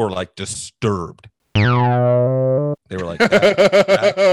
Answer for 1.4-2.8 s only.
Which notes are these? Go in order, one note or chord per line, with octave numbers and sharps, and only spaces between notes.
G#2
B2
C3
D3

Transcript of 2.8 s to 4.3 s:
They were like, that,